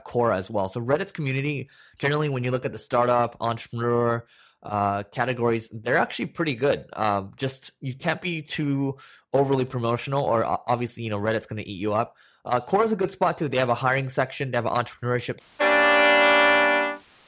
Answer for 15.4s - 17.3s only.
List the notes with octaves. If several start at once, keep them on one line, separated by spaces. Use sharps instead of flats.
G3 A#3 C#4 D4